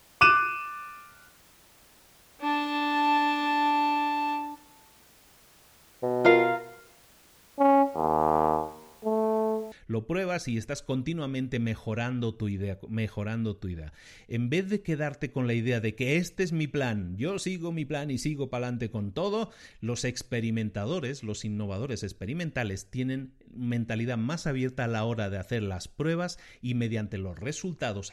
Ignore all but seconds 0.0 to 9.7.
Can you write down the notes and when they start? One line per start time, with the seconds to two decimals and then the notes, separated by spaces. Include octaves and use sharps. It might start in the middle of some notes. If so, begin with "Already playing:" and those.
0.21 D6 F#6 D#7 E7
2.41 D4 A5
6.03 B2
6.25 F4 A#4 F5
7.59 C#4
7.96 D#2
9.05 A3